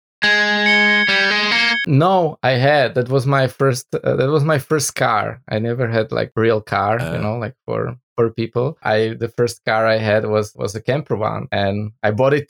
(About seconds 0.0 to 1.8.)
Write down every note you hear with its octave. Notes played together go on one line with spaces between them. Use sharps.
G#3 G#6
C#7 G7
G3 G#6
G#3
A#3 C#7 G7